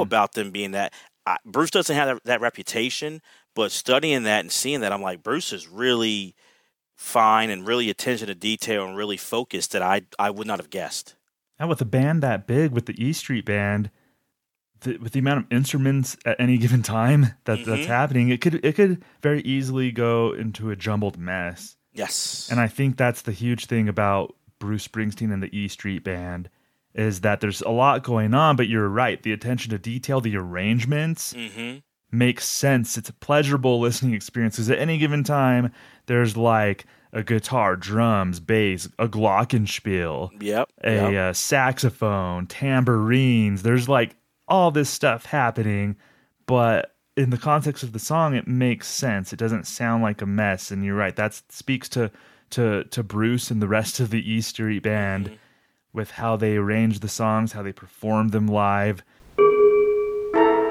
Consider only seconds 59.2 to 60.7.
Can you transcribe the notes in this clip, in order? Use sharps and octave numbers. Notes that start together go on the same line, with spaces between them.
G#4
E4 A4 A#5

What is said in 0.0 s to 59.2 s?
mm-hmm. about them being that. I, Bruce doesn't have that, that, reputation, but studying that and seeing that, I'm like, Bruce is really fine and really attention to detail and really focused that I I would not have guessed. And with a band that big, with the E Street Band, the, with the amount of instruments at any given time that mm-hmm. that's happening, it could it could very easily go into a jumbled mess. Yes, and I think that's the huge thing about Bruce Springsteen and the E Street Band is that there's a lot going on, but you're right. The attention to detail, the arrangements, mm-hmm makes sense. It's a pleasurable listening experience because at any given time, there's like a guitar, drums, bass, a glockenspiel, yep, a yep. Uh, saxophone, tambourines. There's like all this stuff happening, but in the context of the song, it makes sense. It doesn't sound like a mess. And you're right. That speaks to to to Bruce and the rest of the E Street Band mm-hmm. with how they arrange the songs, how they perform them live